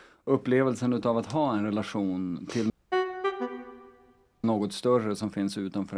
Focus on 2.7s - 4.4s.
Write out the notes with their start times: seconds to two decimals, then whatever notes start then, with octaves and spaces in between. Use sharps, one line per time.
2.92 F#4
3.24 G4
3.40 B3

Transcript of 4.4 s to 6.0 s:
något större som finns utanför